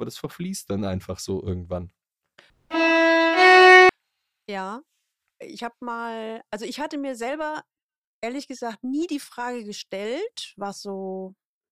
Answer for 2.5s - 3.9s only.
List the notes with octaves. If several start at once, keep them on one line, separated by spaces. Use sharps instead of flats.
E4
F#4